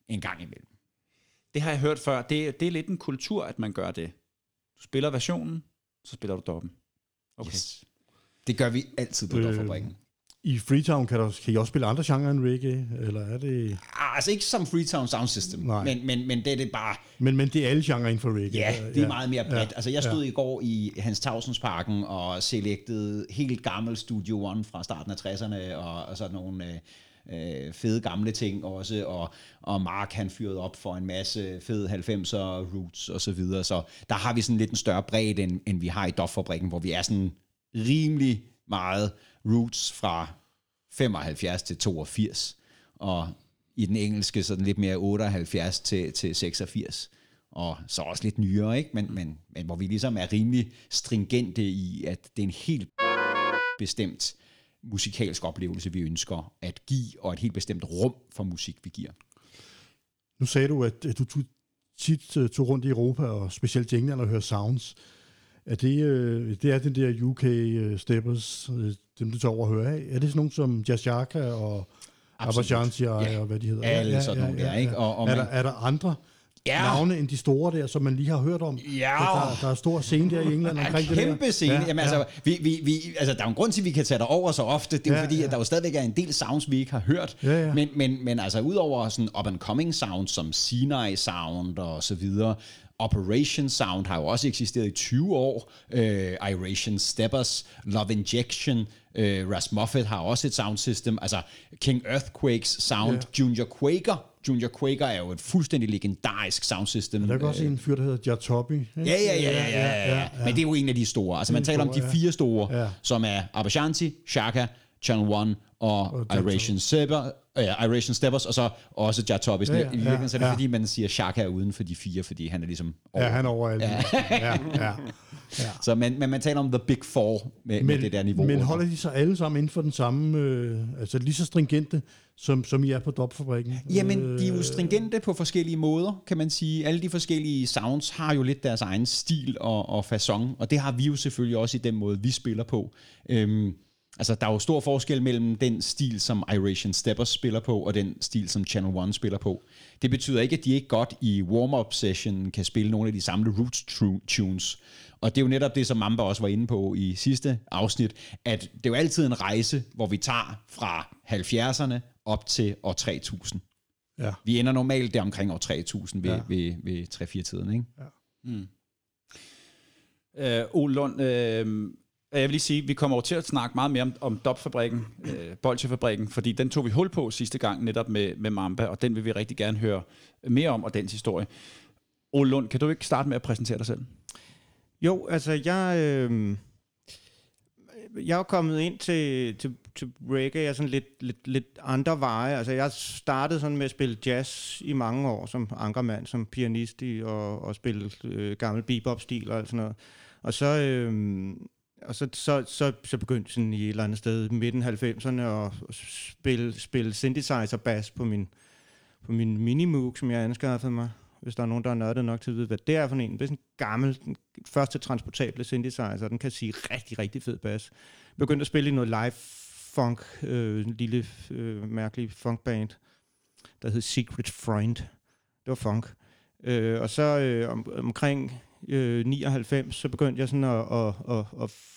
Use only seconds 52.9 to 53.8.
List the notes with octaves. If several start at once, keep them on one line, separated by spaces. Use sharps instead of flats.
G#2 F#3 A#3 F4 C#5
B4
C#5
B4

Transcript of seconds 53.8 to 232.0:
bestemt musikalsk oplevelse, vi ønsker at give, og et helt bestemt rum for musik, vi giver. Nu sagde du, at du tit øh, tog rundt i Europa, og specielt i England, og hørte sounds. Er det, øh, det er den der UK øh, steppers, dem du tager over at høre af. Er det sådan nogen som Jazzaka og Abajanti ja. og hvad de hedder? Alle ja, sådan ja, nogle ja, der, ikke? Og, og er, man, der, er der andre ja. navne end de store der, som man lige har hørt om. Ja. Der, der er stor scene der i England omkring det der. Kæmpe scene. Ja, Jamen, altså, ja. vi, vi, vi, altså, der er en grund til, at vi kan tage dig over så ofte. Det er ja, fordi, ja. at der jo stadigvæk er en del sounds, vi ikke har hørt. Ja, ja. Men, men, men altså, udover sådan up-and-coming sounds, som Sinai Sound og så videre, Operation Sound har jo også eksisteret i 20 år. Uh, Iration Steppers, Love Injection, uh, Ras Moffat har også et sound system. Altså King Earthquakes Sound, yeah. Junior Quaker. Junior Quaker er jo et fuldstændig legendarisk sound system. der er også en fyr, der hedder Jatobi. Ja, ja, ja, ja, ja, ja, ja. Men det er jo en af de store. Altså man taler om de fire store, ja. som er Abashanti, Shaka, Channel One og, og Iration Steppers, ja, Iration Steppers, og så også Jartobis. Ja, ja, I virkeligheden så er det ja. fordi, man siger Shaka er uden for de fire, fordi han er ligesom over. Ja, han er over alle. Ja. ja, ja, ja. Så man, men man taler om the big four med, men, med det der niveau. Men holder de så alle sammen inden for den samme, øh, altså lige så stringente, som, som I er på Dopfabrikken? Jamen, de er jo øh, stringente på forskellige måder, kan man sige. Alle de forskellige sounds har jo lidt deres egen stil og, og façon, og det har vi jo selvfølgelig også i den måde, vi spiller på. Øhm, Altså, der er jo stor forskel mellem den stil, som Iration Steppers spiller på, og den stil, som Channel One spiller på. Det betyder ikke, at de ikke godt i warm-up session kan spille nogle af de samme roots tunes. Og det er jo netop det, som Mamba også var inde på i sidste afsnit, at det er jo altid en rejse, hvor vi tager fra 70'erne op til år 3000. Ja. Vi ender normalt der omkring år 3000 ved, ja. ved, ved 3-4-tiden, ikke? Ja. Mm. Øh, Ole Lund, øh, Øh, jeg vil lige sige, at vi kommer over til at snakke meget mere om, om Dopfabrikken, øh, Bolchefabrikken, fordi den tog vi hul på sidste gang netop med, med Mamba, og den vil vi rigtig gerne høre mere om, og dens historie. Ole Lund, kan du ikke starte med at præsentere dig selv? Jo, altså jeg... Øh, jeg er kommet ind til, til, til reggae af sådan lidt, lidt, lidt andre veje. Altså jeg startede sådan med at spille jazz i mange år som ankermand, som pianist i, og, og spille øh, gammel bebop-stil og alt sådan noget. Og så, øh, og så, så, så, så begyndte sådan i et eller andet sted midten 90'erne at spille, spille synthesizer bass på min, på min Minimoog, som jeg anskaffede mig. Hvis der er nogen, der er nørdet nok til at vide, hvad det er for en. Det er sådan en gammel, den første transportable synthesizer. Den kan sige rigtig, rigtig fed bass. Jeg begyndte at spille i noget live funk, øh, en lille øh, mærkelig funkband, der hed Secret Friend. Det var funk. Øh, og så øh, om, omkring øh, 99, så begyndte jeg sådan at, at, at, at,